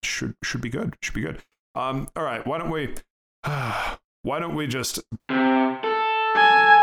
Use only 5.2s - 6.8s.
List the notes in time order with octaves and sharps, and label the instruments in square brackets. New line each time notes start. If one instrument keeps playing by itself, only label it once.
[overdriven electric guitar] C3
A4
[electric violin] G#5